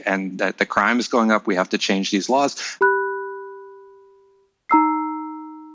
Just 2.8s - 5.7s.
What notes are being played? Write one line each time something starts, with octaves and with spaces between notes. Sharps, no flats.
G4 B5 F#6
D#4 A#5 E6 C7